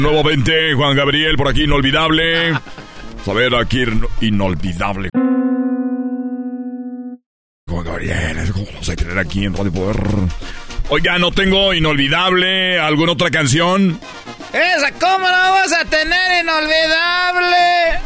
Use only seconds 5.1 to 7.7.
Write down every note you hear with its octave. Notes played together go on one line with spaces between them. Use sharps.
B3 C4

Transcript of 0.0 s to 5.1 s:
nuevamente Juan Gabriel por aquí, inolvidable. A ver aquí, inolvidable